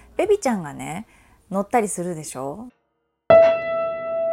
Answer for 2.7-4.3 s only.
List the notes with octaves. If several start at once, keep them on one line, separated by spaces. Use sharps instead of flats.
E5